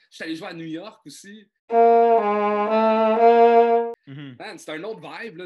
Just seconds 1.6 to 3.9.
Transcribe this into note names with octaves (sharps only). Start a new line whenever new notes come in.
A#3
G#3
A3
A#3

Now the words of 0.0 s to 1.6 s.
Je suis allé jouer à New York aussi.